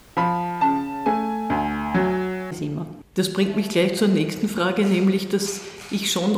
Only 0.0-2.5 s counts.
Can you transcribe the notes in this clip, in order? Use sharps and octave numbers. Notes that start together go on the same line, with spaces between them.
F3 B5
C#3 A5
A3 G#5
D2
F#3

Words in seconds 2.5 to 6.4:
es immer. Das bringt mich gleich zur nächsten Frage, nämlich, dass ich schon